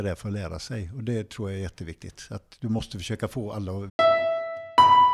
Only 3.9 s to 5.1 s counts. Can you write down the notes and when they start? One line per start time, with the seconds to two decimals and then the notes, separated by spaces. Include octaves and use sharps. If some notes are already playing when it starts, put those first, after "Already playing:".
3.99 E5
4.78 B5